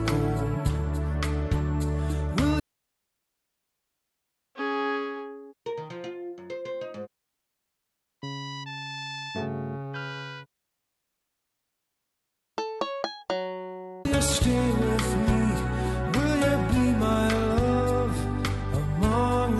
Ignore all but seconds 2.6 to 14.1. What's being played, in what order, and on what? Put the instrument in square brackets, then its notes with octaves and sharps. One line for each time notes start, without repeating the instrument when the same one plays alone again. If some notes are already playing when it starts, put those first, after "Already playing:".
[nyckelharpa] C#4 G#4
[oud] A#4
D#3
F3
F4
F#2
C5
C4
D#4
G#2
[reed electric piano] C#3 [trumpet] B5
[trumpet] A5
[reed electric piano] G2 A3 F#4 [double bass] C#3
[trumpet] B4 [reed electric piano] F6 G6
[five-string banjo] A4
C#5
G#5
F#3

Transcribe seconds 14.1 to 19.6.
you stay with me? Will you be my love among